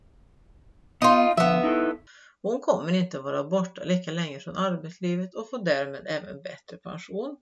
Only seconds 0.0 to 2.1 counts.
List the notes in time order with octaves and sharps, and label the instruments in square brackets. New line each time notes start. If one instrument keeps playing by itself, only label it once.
[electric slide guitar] B3 [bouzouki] D#4 F4
[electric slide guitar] D3 F3 [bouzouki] B3 E5
[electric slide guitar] D#4 E4 A4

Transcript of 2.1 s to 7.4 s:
Hon kommer inte vara borta lika länge från arbetslivet och får därmed även bättre pension,